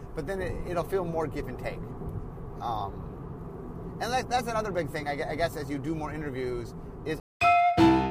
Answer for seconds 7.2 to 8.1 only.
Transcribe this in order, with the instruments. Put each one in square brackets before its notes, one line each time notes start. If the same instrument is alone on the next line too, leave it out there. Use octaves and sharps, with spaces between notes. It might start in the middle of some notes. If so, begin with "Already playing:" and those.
[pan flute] F5 [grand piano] E6 D#7
[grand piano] C2 A5 [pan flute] E4